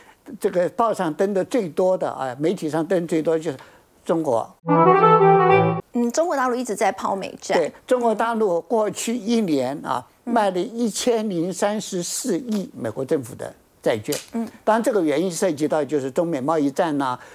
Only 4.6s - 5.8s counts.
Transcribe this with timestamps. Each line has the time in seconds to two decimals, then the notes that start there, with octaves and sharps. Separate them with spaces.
4.66 E3 D4
4.75 E4
4.84 E3 F#4
4.93 G4
5.01 E3 A4
5.19 E3 G4
5.37 E3 F#4
5.48 G4
5.54 A2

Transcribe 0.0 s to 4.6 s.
这个报上登的最多的啊，媒体上登最多就是中国。